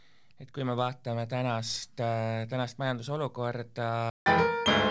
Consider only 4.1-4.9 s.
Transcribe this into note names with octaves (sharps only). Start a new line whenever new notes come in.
F1 E3 G#3 G5 B5 A6
A#4
G1 D2 G#2 A3 G7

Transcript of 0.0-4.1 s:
et kui me vaatame tänast, tänast majandusolukorda,